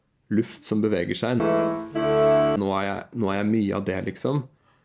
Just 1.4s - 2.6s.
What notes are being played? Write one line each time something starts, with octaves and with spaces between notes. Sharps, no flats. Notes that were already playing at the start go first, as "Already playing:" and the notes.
Already playing: G#2 E3 A3 E4
D2 D3 A3 E4